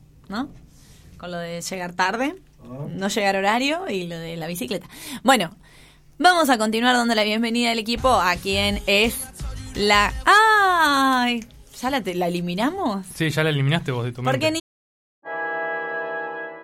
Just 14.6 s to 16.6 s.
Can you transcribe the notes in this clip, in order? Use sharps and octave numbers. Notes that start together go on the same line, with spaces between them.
D#2 E3 D4 E4 G#5 B5